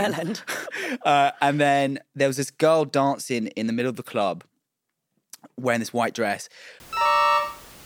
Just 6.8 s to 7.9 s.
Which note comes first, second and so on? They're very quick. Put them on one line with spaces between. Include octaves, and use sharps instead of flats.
E6 A#5 D5 C#6